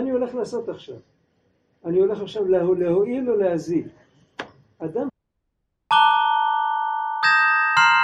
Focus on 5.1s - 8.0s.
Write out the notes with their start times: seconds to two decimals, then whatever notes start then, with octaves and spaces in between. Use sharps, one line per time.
5.91 A5 A#5 D6 F#6 G7
7.23 D#6 G6 G#6 A#6 E7
7.77 A#5 C6 F6 C7 E7 F#7